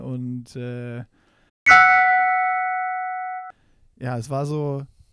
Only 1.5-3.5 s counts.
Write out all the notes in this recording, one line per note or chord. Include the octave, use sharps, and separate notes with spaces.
F#5 E6 F#6 B6 C#7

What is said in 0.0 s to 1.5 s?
Und äh,